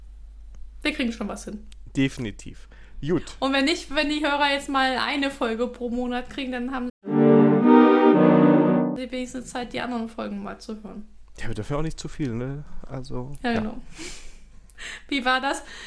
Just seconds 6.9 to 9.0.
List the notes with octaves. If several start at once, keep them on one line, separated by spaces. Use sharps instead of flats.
D3 G3 A#3
B3 D#4 G4 A#4
D#3 F#3 B3 D4